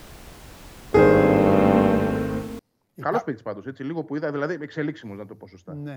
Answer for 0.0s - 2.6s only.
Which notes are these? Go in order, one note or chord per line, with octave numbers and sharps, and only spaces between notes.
G#1 G2 D#3 A3 A#3 C4 G#4 C5